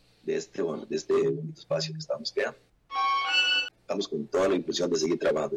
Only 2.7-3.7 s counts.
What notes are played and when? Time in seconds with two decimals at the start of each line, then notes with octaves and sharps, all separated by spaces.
2.91 G5 C#6
3.26 F#6 E7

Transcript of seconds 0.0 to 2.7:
de este, de este bonito espacio que estamos creando.